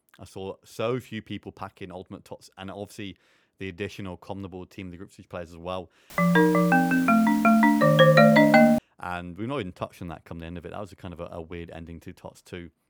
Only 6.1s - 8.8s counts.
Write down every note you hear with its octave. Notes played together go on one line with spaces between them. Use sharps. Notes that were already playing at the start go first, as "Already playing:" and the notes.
F3
D#4 A#4
F3
C4
C4
A3
D4
A3
D4
D#3 D5
D#3 C5
A3 D5
D4 D#5
A#3 D#5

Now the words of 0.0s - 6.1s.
I saw so few people packing Ultimate Tots, and obviously the additional CONMEBOL team the group stage players as well.